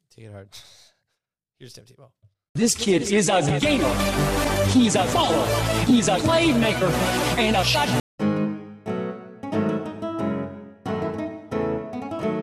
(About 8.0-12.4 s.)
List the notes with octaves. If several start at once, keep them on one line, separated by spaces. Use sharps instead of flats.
G#2 D#3 G#3 C#4
D#4
B2 F#3 A3
C#4
G#2 D#3 F#3 A3 D#4
E4
D#4
E4
F#2 C#3 G#3
F#2 D#3 A3 F#4
E4
C#4
D#4
E2 C#3 E3 A3
B3
C#4
E4
D#3 F#3 A3 D#4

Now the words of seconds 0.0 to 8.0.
Take it hard. Here's Tim Tebow. This kid is a gamer. He's a baller. He's a playmaker and a shot